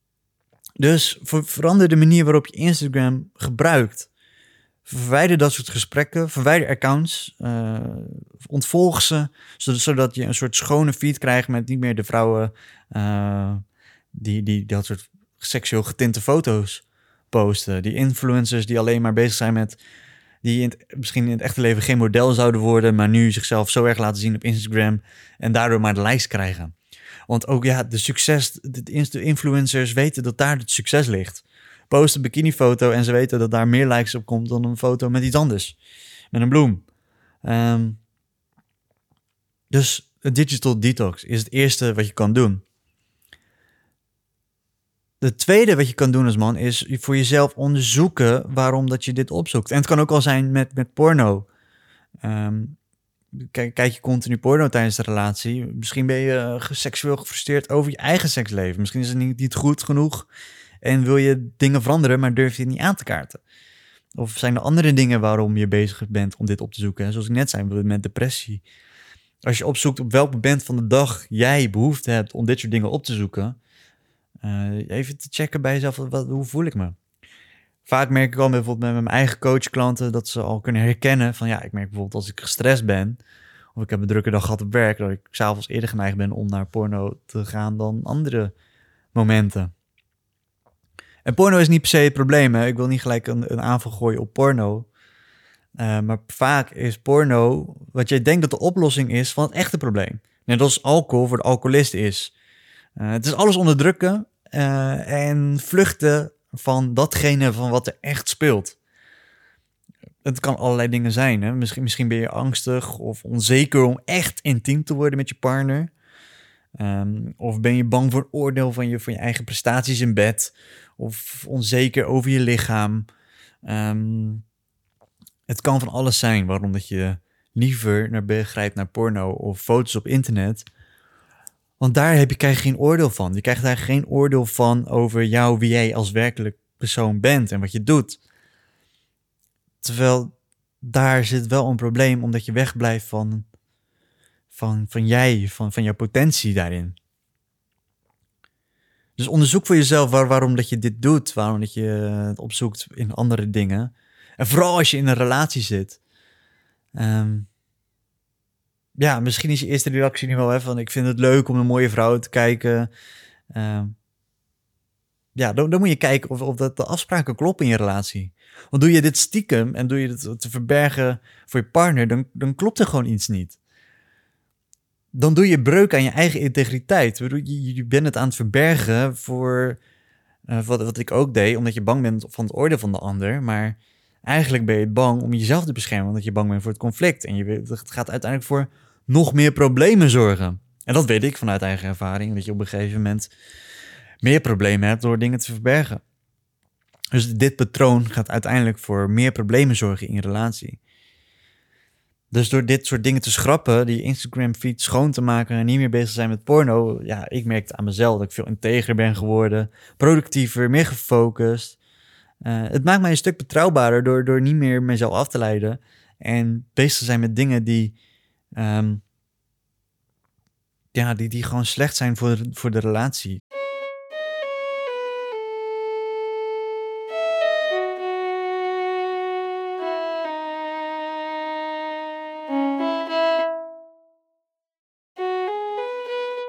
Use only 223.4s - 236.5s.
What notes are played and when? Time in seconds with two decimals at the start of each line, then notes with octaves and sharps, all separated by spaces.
223.53 C#5
224.12 D#5
224.42 C#5
224.87 B4
225.32 A4
227.10 E5
227.41 D#5
227.71 F#4
228.00 F#4
229.80 E4
230.25 D#4
232.49 C#4
232.79 E4
233.09 E4
235.18 F#4
235.48 G#4
235.78 B4
236.08 B4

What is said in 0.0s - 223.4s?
Dus verander de manier waarop je Instagram gebruikt. Verwijder dat soort gesprekken, verwijder accounts, uh, ontvolg ze, zodat je een soort schone feed krijgt met niet meer de vrouwen uh, die, die dat soort seksueel getinte foto's posten. Die influencers die alleen maar bezig zijn met. die misschien in het echte leven geen model zouden worden. maar nu zichzelf zo erg laten zien op Instagram. en daardoor maar de lijst krijgen. Want ook ja, de succes. de influencers weten dat daar het succes ligt. Post een bikinifoto en ze weten dat daar meer likes op komt dan een foto met iets anders. Met een bloem. Um, dus digital detox is het eerste wat je kan doen. De tweede wat je kan doen als man is voor jezelf onderzoeken waarom dat je dit opzoekt. En het kan ook al zijn met, met porno. Um, kijk, kijk je continu porno tijdens de relatie. Misschien ben je seksueel gefrustreerd over je eigen seksleven. Misschien is het niet, niet goed genoeg en wil je dingen veranderen, maar durf je het niet aan te kaarten. Of zijn er andere dingen waarom je bezig bent om dit op te zoeken? Zoals ik net zei, met depressie. Als je opzoekt op welk moment van de dag jij behoefte hebt om dit soort dingen op te zoeken, uh, even te checken bij jezelf, wat, hoe voel ik me? Vaak merk ik al bijvoorbeeld met mijn eigen coachklanten dat ze al kunnen herkennen van ja, ik merk bijvoorbeeld als ik gestrest ben of ik heb een drukke dag gehad op werk, dat ik s'avonds eerder geneigd ben om naar porno te gaan dan andere momenten. En porno is niet per se het probleem. Hè? Ik wil niet gelijk een, een aanval gooien op porno. Uh, maar vaak is porno wat jij denkt dat de oplossing is van het echte probleem. Net als alcohol voor de alcoholist is. Uh, het is alles onderdrukken uh, en vluchten van datgene van wat er echt speelt. Het kan allerlei dingen zijn. Hè? Misschien, misschien ben je angstig of onzeker om echt intiem te worden met je partner. Um, of ben je bang voor oordeel van je, van je eigen prestaties in bed. Of onzeker over je lichaam. Um, het kan van alles zijn waarom dat je liever naar begrijpt naar porno of foto's op internet Want daar heb je, krijg je geen oordeel van. Je krijgt daar geen oordeel van over jou, wie jij als werkelijk persoon bent en wat je doet. Terwijl daar zit wel een probleem, omdat je wegblijft van, van, van jij, van, van jouw potentie daarin. Dus onderzoek voor jezelf waar, waarom dat je dit doet, waarom dat je het opzoekt in andere dingen. En vooral als je in een relatie zit. Ehm, ja, misschien is je eerste reactie nu wel hè, van ik vind het leuk om een mooie vrouw te kijken. Ehm, ja, dan, dan moet je kijken of, of dat de afspraken kloppen in je relatie. Want doe je dit stiekem en doe je het te verbergen voor je partner, dan, dan klopt er gewoon iets niet. Dan doe je breuk aan je eigen integriteit. Je, je bent het aan het verbergen voor uh, wat, wat ik ook deed, omdat je bang bent van het oordeel van de ander. Maar eigenlijk ben je bang om jezelf te beschermen, omdat je bang bent voor het conflict. En je, het gaat uiteindelijk voor nog meer problemen zorgen. En dat weet ik vanuit eigen ervaring, dat je op een gegeven moment meer problemen hebt door dingen te verbergen. Dus dit patroon gaat uiteindelijk voor meer problemen zorgen in je relatie. Dus door dit soort dingen te schrappen, die Instagram feed schoon te maken en niet meer bezig zijn met porno, ja, ik merkte aan mezelf dat ik veel integer ben geworden, productiever, meer gefocust. Uh, het maakt mij een stuk betrouwbaarder door, door niet meer mezelf af te leiden en bezig te zijn met dingen die, um, ja, die, die gewoon slecht zijn voor, voor de relatie.